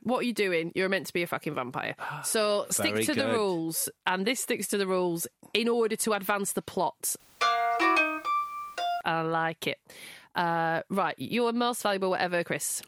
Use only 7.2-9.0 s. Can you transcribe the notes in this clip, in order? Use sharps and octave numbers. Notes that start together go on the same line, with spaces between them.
A#3 F5 F#5 F6
E4 F#4 D5
D#4
D6
F5